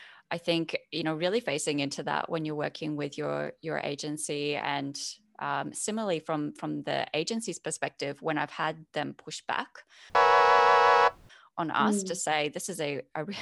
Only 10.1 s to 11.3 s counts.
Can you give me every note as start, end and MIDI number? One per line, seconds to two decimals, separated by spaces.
10.15 11.07 70
10.15 11.07 71
10.15 11.07 73
10.15 11.07 76
10.15 11.07 78
10.15 11.07 80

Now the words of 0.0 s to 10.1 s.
I think you know really facing into that when you're working with your your agency and um, similarly from from the agency's perspective when I've had them push back